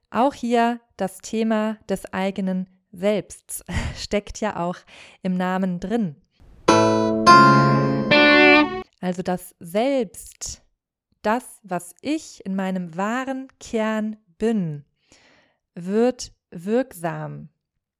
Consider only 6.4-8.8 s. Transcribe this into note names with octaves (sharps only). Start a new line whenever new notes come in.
A2 A3 B4
C#3 G#3 F4 C5 F5
D4 F#4